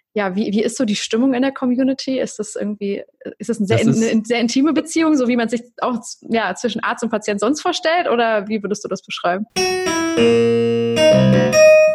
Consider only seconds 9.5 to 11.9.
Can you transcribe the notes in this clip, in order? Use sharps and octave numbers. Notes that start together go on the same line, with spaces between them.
F#4
E4
A#2
D#4
C2
D2
D#5